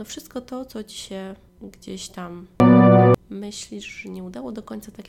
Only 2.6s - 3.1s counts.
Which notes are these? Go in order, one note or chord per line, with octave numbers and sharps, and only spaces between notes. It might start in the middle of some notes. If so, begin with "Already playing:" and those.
Already playing: A#2 F#3 B3 D5
A#2 F#3 B3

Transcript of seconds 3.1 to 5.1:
myślisz, że nie udało do końca tak,